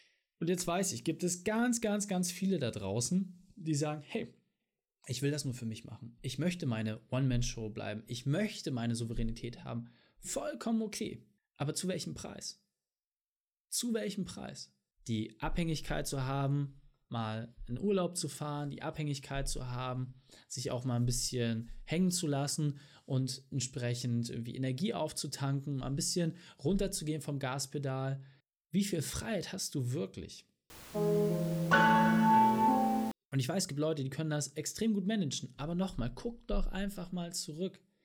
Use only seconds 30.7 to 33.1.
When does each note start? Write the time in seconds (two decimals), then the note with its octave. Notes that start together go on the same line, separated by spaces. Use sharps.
30.94 E3 G#3
31.29 F3
31.71 A3 D#4 F4 C#5 A5 F#6 G#6
32.34 B2 E4 G#4 A#4
32.68 A3 C4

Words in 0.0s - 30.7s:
Und jetzt weiß ich, gibt es ganz, ganz, ganz viele da draußen, die sagen, hey, ich will das nur für mich machen. Ich möchte meine One-Man-Show bleiben. Ich möchte meine Souveränität haben. Vollkommen okay. Aber zu welchem Preis? Zu welchem Preis? Die Abhängigkeit zu haben, mal in Urlaub zu fahren, die Abhängigkeit zu haben, sich auch mal ein bisschen hängen zu lassen und entsprechend irgendwie Energie aufzutanken, mal ein bisschen runterzugehen vom Gaspedal. Wie viel Freiheit hast du wirklich?